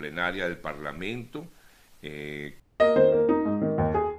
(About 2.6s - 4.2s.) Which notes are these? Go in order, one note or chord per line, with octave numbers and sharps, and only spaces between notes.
A#3 D#5
D#3 C5
A#3
D#4
G#2
D#3
D#2
G#4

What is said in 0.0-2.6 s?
plenaria del Parlamento eh,